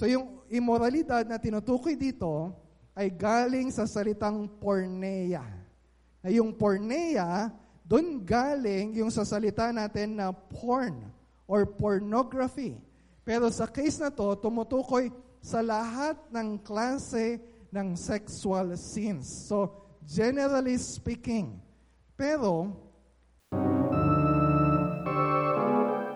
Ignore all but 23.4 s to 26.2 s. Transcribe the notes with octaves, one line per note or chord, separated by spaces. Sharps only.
G2 C3 F#3 C#4 D#4
D2 D3 F3 D#4 E6
D3 G4 C5 D5 C#6 E6
G#3 B3 F4 G#4 D5
G5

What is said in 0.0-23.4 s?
yung immoralidad na tinutukoy dito ay galing sa salitang porneia. Na yung porneia, doon galing yung sa salita natin na porn or pornography. Pero sa case na to, tumutukoy sa lahat ng klase ng sexual sins. So, generally speaking. Pero,